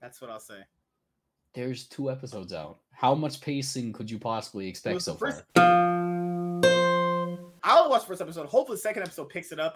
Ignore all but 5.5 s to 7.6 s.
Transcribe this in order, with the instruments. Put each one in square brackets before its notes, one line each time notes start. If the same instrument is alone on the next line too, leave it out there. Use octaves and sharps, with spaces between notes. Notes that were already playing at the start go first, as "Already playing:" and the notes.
[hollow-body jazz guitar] F3
[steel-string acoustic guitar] C5